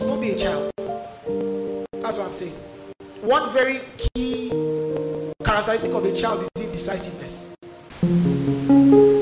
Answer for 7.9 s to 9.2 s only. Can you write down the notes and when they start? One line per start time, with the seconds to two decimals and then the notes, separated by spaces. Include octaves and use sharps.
8.03 F3
8.25 C#3
8.47 C#3
8.69 C#4
8.92 G#4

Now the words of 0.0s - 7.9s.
Don't be a child. That's what I'm saying. One very key characteristic of a child is indecisiveness.